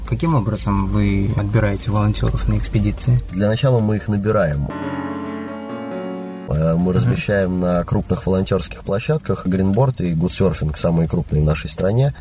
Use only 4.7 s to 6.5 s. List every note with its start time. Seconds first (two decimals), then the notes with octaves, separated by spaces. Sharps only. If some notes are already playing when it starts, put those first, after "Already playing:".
Already playing: F#2 C#3 A3 D4 D#4 G#4
4.82 C#3 C#4
5.05 A3
5.26 A3
5.47 A3 C#4
5.69 A#2 C#4
5.91 F#3 C#4